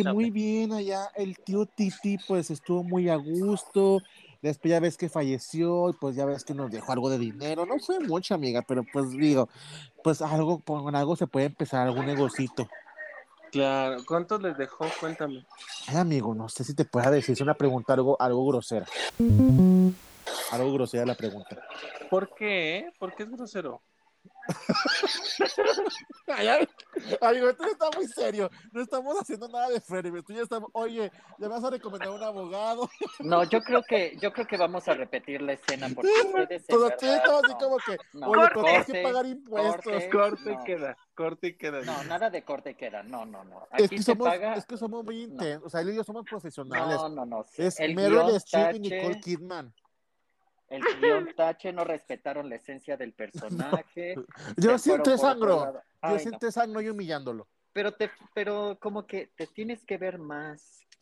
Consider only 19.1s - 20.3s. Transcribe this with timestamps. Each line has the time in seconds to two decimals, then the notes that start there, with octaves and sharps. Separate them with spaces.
19.20 A#3
19.29 G#2
19.39 C4
19.49 C3
19.58 F#3